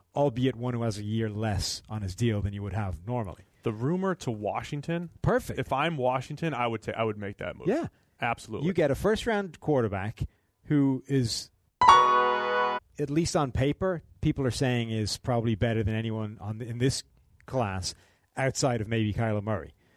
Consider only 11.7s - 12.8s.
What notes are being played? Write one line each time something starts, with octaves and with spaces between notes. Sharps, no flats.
B5
B2 G#3 B3 F#4 B4 A#5 C#6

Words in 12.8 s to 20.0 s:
at least on paper people are saying is probably better than anyone on the, in this class outside of maybe Kyler Murray.